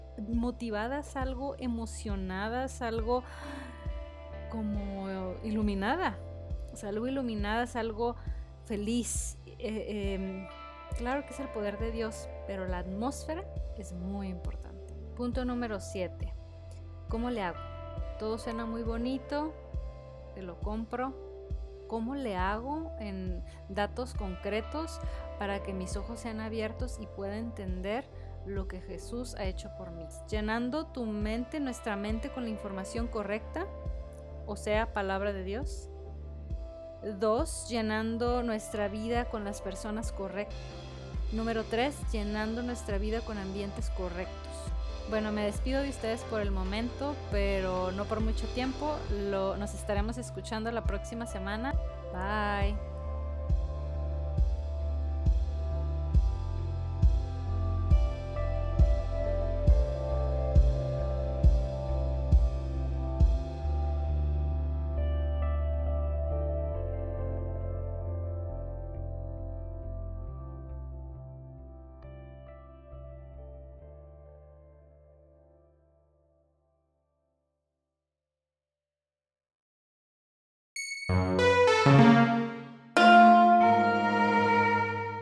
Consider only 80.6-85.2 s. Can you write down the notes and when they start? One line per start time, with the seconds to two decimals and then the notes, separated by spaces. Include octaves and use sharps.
80.76 C#7
81.09 F#2
81.39 B4
81.67 A4
81.86 C#3
81.99 A#3
82.97 A3 F4
83.61 G#2 A#4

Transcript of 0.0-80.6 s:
motivada, salgo emocionada, salgo como iluminada. Salgo iluminada, salgo feliz. Eh, em, claro que es el poder de Dios, pero la atmósfera es muy importante. Punto número 7. ¿Cómo le hago? Todo suena muy bonito, te lo compro, ¿Cómo le hago en datos concretos para que mis ojos sean abiertos y pueda entender lo que Jesús ha hecho por mí? Llenando tu mente, nuestra mente con la información correcta, o sea, palabra de Dios. Dos, llenando nuestra vida con las personas correctas. Número 3. Llenando nuestra vida con ambientes correctos. Bueno, me despido de ustedes por el momento, pero no por mucho tiempo. Lo, nos estaremos escuchando la próxima semana. Bye.